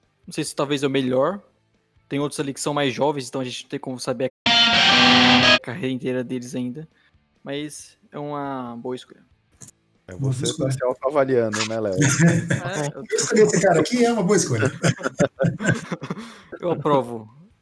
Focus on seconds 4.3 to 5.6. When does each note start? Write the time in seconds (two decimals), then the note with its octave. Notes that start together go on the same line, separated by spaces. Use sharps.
4.47 A#3
4.74 F#3 G5
4.89 B2 G4
5.43 E4 D#5